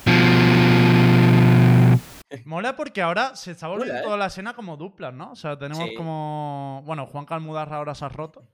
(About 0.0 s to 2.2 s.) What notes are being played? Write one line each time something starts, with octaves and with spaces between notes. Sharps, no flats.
B2 F3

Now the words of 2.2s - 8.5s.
Mola porque ahora se está volviendo Mola, ¿eh? toda la escena como duplas, ¿no? O sea, tenemos Sí. como. Bueno, Juan Calmudarra ahora se ha roto.